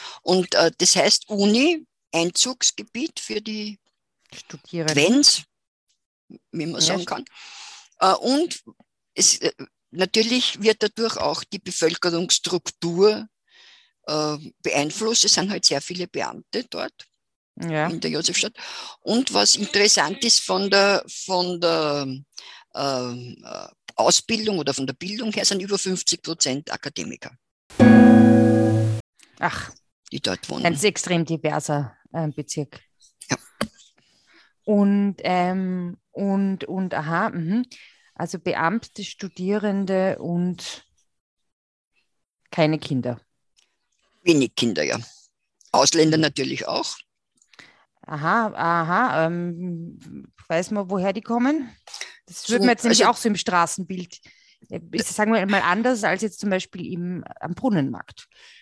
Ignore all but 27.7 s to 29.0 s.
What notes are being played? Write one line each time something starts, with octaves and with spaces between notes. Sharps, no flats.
A2 B3 C#5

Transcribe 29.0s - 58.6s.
Ach, die dort wohnen. Ein extrem diverser äh, Bezirk. Ja. Und, ähm, und, und, aha, mh. also Beamte, Studierende und keine Kinder. Wenig Kinder, ja. Ausländer natürlich auch. Aha, aha. Ähm, weiß man, woher die kommen? Das wird so, mir jetzt nämlich also, auch so im Straßenbild, ist, sagen wir mal, anders als jetzt zum Beispiel im, am Brunnenmarkt.